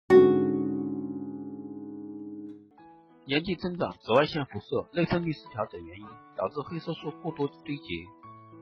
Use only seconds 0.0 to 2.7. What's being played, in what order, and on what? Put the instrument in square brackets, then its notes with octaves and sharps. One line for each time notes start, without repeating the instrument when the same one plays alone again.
[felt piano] G#2 D3 C#4 [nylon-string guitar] F#4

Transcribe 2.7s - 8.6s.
年纪增长、紫外线辐射、内分泌失调等原因导致黑色素过多堆积，